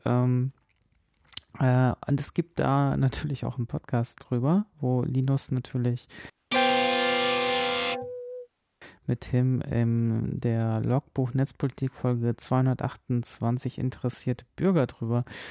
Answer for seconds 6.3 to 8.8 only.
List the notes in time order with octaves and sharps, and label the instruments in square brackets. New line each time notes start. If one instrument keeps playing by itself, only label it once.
[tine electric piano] B3 C5 G5 [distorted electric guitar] F4 G4 [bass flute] B4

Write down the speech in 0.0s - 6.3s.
Ähm, äh, und es gibt da natürlich auch einen Podcast drüber, wo Linus natürlich